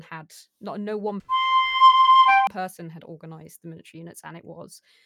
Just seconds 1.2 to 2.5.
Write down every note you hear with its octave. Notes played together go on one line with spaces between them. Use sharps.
C6
G5